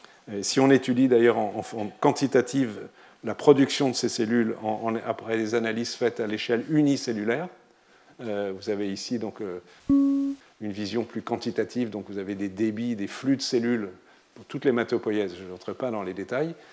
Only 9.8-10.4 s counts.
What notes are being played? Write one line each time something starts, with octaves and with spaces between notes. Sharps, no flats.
C#4